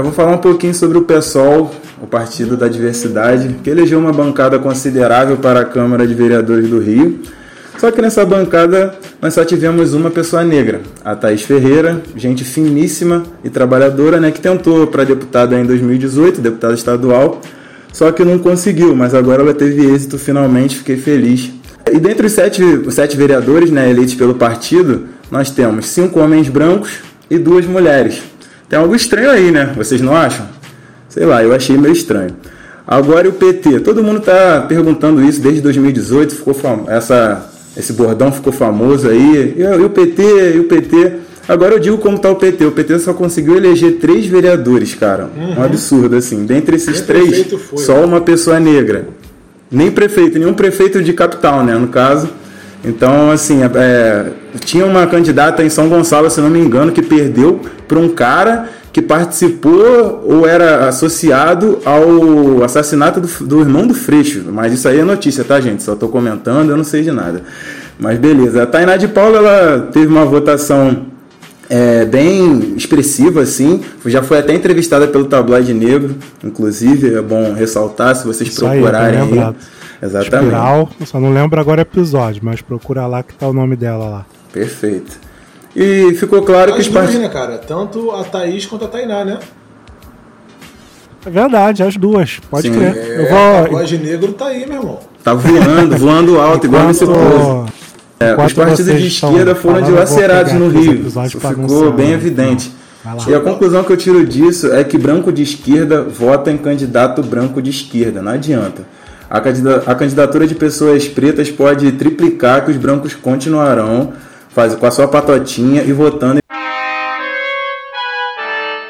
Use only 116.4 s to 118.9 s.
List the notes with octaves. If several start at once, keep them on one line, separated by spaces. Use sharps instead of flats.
C4 D#4
C5 C#5
B4 G#5
G3 A3 D#4 A4 D5